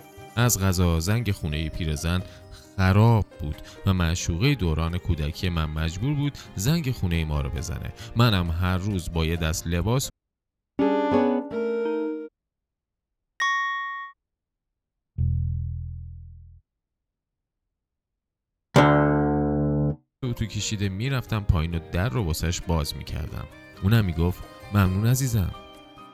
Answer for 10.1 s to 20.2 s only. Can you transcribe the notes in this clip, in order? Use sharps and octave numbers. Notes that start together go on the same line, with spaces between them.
G3 C#4 D4 G#4
B3 G#4 C#5
A3 A#4
D#4
C#6 A#6
E1
D2 D3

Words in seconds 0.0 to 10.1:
از غذا زنگ خونه پیرزن خراب بود و معشوقه دوران کودکی من مجبور بود زنگ خونه ما رو بزنه. منم هر روز با یه دست لباس